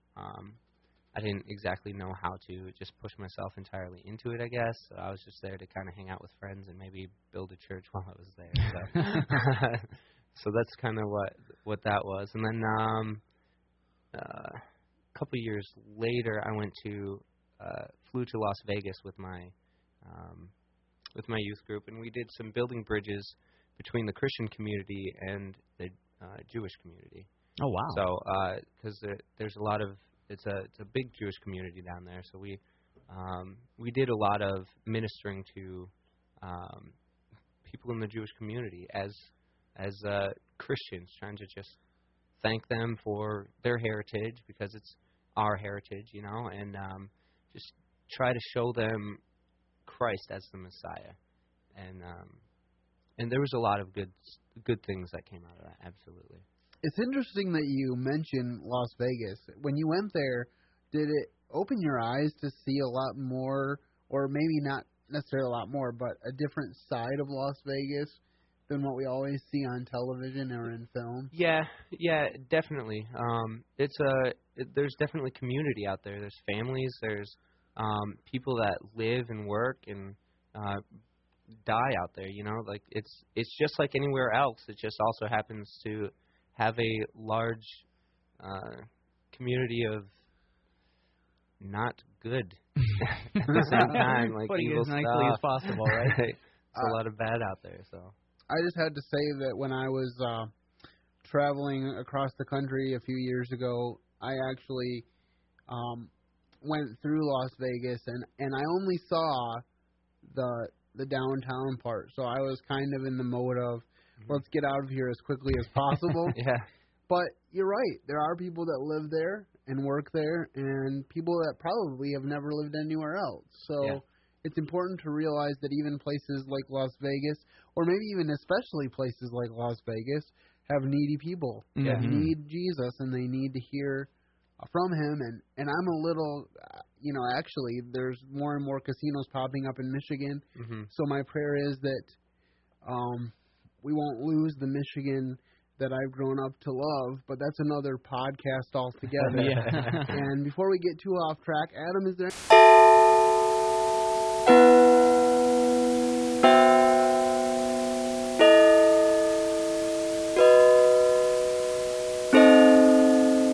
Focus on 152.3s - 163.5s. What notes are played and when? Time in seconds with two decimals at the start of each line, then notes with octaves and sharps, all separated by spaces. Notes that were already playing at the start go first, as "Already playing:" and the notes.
152.50 F#4 A4 E5 A5
154.47 B3 E4 B4 F#5
156.43 B3 F#4 C5 E5 G5
158.39 E4 A4 D#5
160.36 F#4 B4 D#5
162.33 C4 D#4 A4 C5 D#5